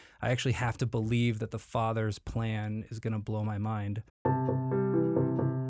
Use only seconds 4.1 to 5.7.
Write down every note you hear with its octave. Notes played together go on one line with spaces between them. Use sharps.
C3 A5
C3
G3
E3
C3
C3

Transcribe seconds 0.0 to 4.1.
I actually have to believe that the Father's plan is going to blow my mind